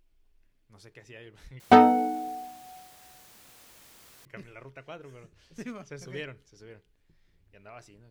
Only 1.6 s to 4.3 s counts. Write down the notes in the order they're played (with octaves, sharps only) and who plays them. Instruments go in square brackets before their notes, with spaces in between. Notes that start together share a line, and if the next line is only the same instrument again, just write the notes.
[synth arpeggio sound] B3 D#4 A4 [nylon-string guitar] F#5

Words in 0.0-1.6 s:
No sé qué hacía el-